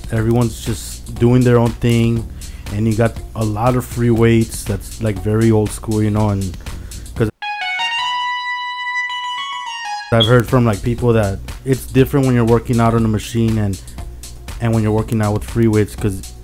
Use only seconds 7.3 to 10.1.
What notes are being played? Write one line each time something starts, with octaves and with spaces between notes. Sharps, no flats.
G#5
F#5
A#5
A#5
B5
B5
B5
C#6
B5
A#5
G#5